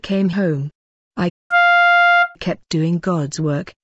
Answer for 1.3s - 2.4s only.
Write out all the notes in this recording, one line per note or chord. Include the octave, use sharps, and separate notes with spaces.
F5